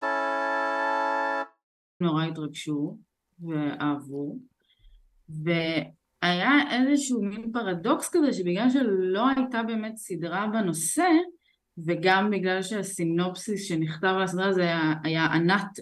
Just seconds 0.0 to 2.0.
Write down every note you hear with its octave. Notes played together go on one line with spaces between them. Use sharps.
C#4 E4 A4 A5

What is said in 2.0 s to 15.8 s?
נורא התרגשו ואהבו, והיה איזשהו מין פרדוקס כזה שבגלל שלא הייתה באמת סדרה בנושא, וגם בגלל שהסינופסיס שנכתב על הסדרה הזה היה, היה ענת